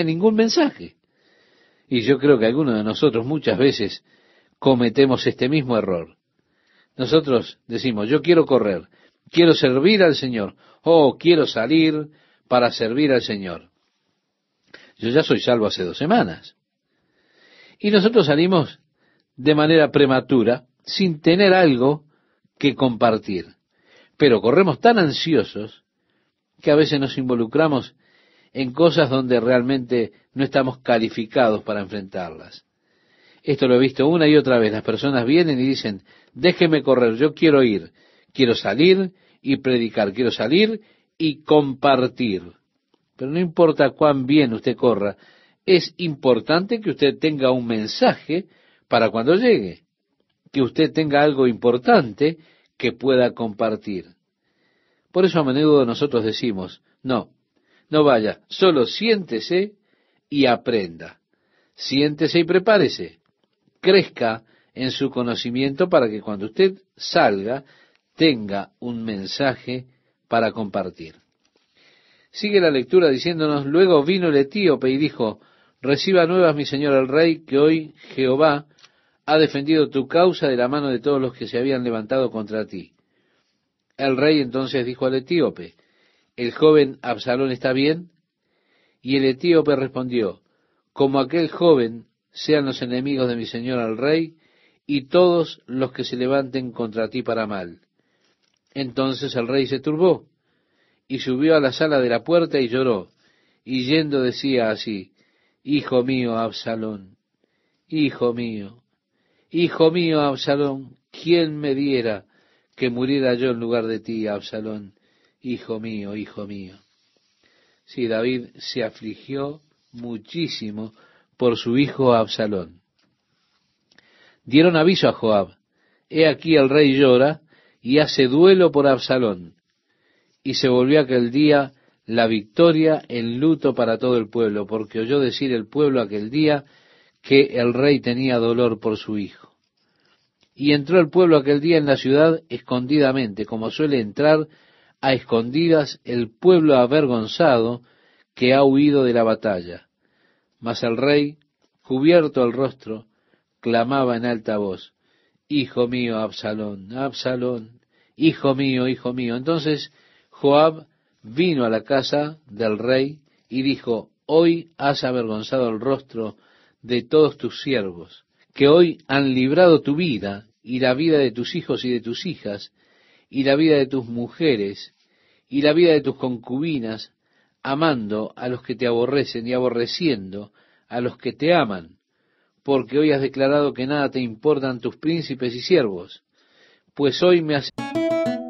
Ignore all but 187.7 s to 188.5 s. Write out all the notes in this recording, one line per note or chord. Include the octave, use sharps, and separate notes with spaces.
C#4
E4
E4
B3